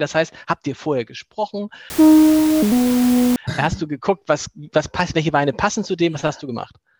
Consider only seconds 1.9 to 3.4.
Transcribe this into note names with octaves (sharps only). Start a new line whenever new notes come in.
D#4
G#3
B3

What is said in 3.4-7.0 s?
Hast du geguckt, was, was passt? welche Weine passen zu dem? Was hast du gemacht?